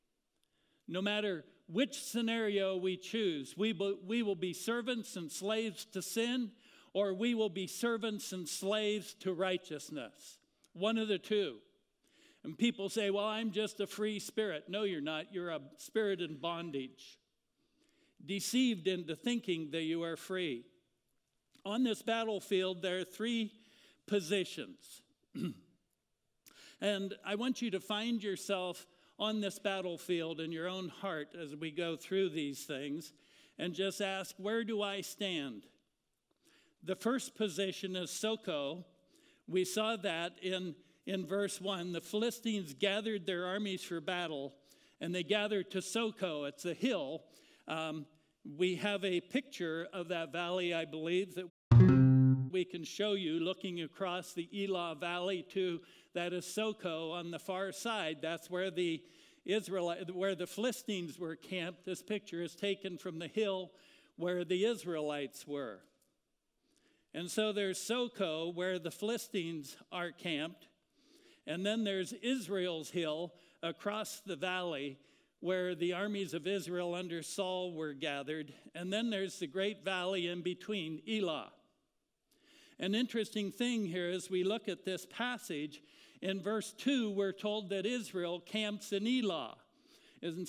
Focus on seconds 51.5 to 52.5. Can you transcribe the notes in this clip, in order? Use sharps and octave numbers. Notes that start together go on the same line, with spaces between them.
A#2
F#3
C3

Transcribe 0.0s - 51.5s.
No matter which scenario we choose, we, we will be servants and slaves to sin, or we will be servants and slaves to righteousness. One of the two. And people say, well, I'm just a free spirit. No, you're not. You're a spirit in bondage, deceived into thinking that you are free. On this battlefield, there are three positions. and I want you to find yourself on this battlefield in your own heart as we go through these things and just ask, where do I stand? The first position is Soko. We saw that in, in verse 1. The Philistines gathered their armies for battle, and they gathered to Soko. It's a hill. Um, we have a picture of that valley, I believe, that